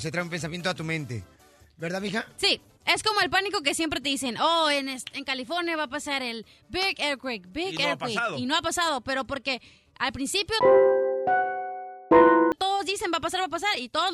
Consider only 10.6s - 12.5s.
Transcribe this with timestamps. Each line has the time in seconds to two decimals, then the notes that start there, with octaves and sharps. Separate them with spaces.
10.61 G4 C5 B5
11.27 F#5
12.11 E4 F4 B4 A#5 C6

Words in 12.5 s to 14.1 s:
todos dicen va a pasar, va a pasar, y todos